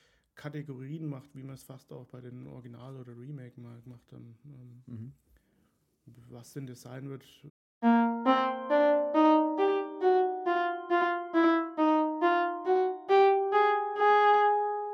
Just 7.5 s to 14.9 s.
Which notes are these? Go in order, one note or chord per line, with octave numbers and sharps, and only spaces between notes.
A#3
C4
D4
D#4
G4
F#4
F4
F4
E4
D#4
F4
F#4
G4
G#4
G#4